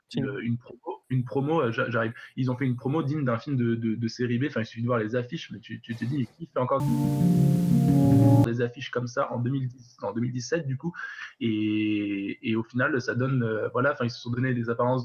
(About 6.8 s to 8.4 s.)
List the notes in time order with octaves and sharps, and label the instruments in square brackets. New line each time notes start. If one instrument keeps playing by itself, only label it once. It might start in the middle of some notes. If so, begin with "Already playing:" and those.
Already playing: [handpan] C#3 D4
A#3
G3
F3
C#3
C#3
A#3
G3 C#4
A#2
C#4
A#2 D4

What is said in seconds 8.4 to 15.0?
des affiches comme ça en, 2010, en 2017 du coup? Et, et, au final, ça donne, euh, voilà, enfin, ils se sont donné des apparences